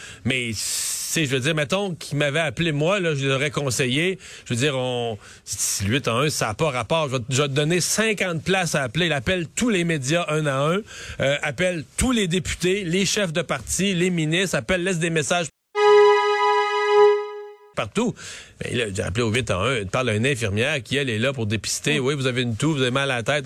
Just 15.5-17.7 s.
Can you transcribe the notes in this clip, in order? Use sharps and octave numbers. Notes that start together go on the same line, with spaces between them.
G#4 B5